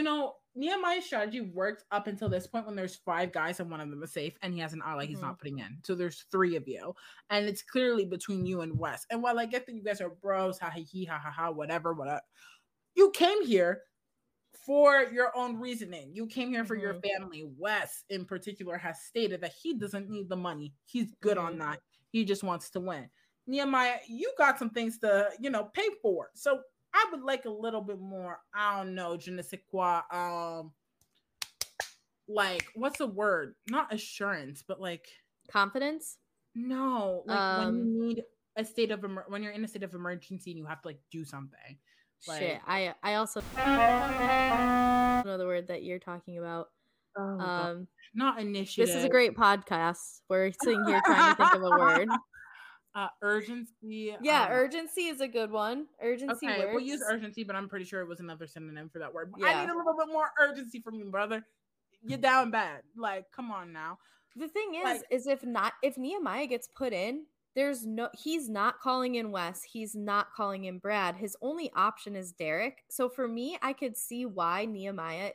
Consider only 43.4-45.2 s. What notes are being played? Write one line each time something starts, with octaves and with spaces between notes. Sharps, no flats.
C4
C#4
A#3
B3
C#4
C4
B3
C4
A#3
B3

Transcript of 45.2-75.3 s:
know the word that you're talking about. oh. Um not initiative. this is a great podcast. We're sitting here trying to think of a word. Uh, urgency. Yeah, um, urgency is a good one. Urgency Okay, works. we'll use urgency, but I'm pretty sure it was another synonym for that word. I need a little bit more urgency from you, brother. You're down bad. Like, come on now. The thing is, Like- is if not if Nehemiah gets put in, there's no he's not calling in Wes, he's not calling in Brad. His only option is Derek. So for me, I could see why Nehemiah